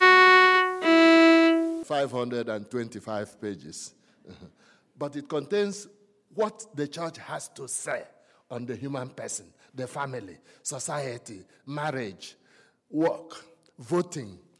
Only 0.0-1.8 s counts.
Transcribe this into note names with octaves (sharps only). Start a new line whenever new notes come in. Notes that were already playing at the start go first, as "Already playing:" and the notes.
Already playing: F#4
E4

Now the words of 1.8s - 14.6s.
525 pages. Uh-huh. but it contains what the church has to say on the human person, the family, society, marriage, work, voting,